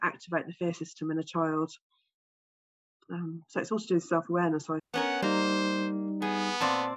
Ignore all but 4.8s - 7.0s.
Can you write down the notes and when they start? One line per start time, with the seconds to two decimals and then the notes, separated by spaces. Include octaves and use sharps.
4.94 B3 C#4 A#4 F#5
5.22 G3 A#3 D#4 C5
6.22 B3 G#4
6.61 A#2 C4 D5 A5